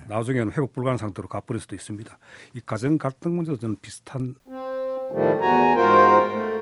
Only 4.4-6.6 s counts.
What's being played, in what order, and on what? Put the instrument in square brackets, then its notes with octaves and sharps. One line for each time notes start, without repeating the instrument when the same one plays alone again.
[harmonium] C4
A2 D#3 F3 G3 A3
E2 F#4 G#5 A#5
G#2 F4 F#4 A#4 C5 G5
A3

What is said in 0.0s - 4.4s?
나중에는 회복 불가능 상태로 가버릴 수도 있습니다. 이 가정 갈등 문제도 저는 비슷한